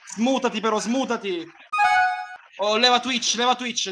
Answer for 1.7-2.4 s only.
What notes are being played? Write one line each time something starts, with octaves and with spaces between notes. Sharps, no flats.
D#6
G#5
F#5